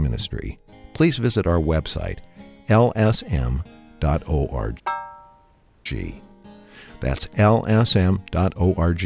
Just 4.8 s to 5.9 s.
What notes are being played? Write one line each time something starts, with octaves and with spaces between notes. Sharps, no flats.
D5 G5 A#5 D6 E6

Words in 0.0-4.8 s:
Ministry, please visit our website, lsm.org.